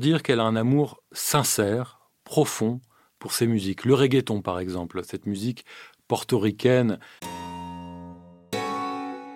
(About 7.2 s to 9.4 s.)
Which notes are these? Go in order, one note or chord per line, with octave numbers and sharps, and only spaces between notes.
F2 A#5
C#4 F#4 A4 B4 G5